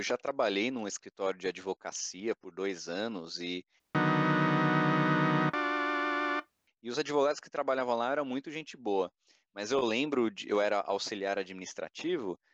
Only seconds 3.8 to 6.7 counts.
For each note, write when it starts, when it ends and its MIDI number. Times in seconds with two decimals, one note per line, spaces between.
3.95 5.49 50
3.95 5.49 51
3.95 5.49 54
3.95 5.49 59
3.95 5.49 63
5.54 6.39 62
5.54 6.39 65
5.54 6.39 66
5.54 6.39 74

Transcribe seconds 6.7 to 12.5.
e os advogados que trabalhavam lá eram muito gente boa. Mas eu lembro, de, eu era auxiliar administrativo,